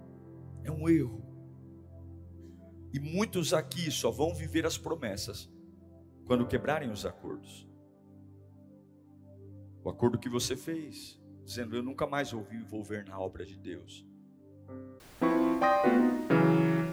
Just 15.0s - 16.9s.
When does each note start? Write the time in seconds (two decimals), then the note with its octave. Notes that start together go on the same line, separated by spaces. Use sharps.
15.21 F3 C4 E4 B4 C#6
15.61 D5 G5 C6 D#6 A#6
15.84 A3 B3 C4 F4 F#4 B4
16.00 D#4
16.30 C#3 E3 F#3 F6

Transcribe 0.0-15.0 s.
É um erro. E muitos aqui só vão viver as promessas quando quebrarem os acordos. O acordo que você fez, dizendo eu nunca mais vou envolver na obra de Deus.